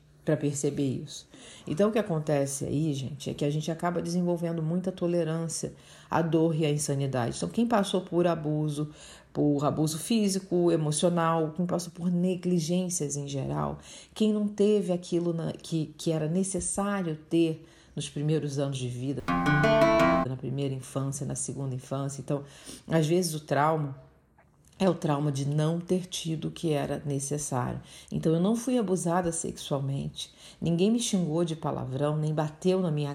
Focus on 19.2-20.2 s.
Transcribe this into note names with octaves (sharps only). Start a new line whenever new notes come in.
F2
D3
A3
E4
F2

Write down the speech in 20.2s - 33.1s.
na primeira infância, na segunda infância. Então, às vezes o trauma é o trauma de não ter tido o que era necessário. Então, eu não fui abusada sexualmente, ninguém me xingou de palavrão, nem bateu na minha